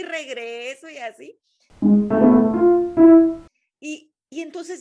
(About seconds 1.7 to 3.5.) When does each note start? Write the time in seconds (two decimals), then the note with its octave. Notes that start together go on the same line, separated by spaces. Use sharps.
1.82 G#3
2.10 A3
2.21 B3
2.31 A3
2.53 F4
2.97 E4